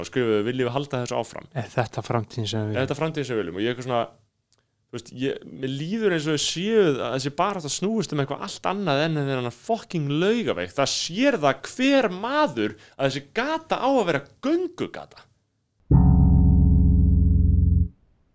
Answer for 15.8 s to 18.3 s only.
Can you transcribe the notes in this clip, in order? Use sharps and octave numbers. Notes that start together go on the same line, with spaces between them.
F1 C2 F2 C#3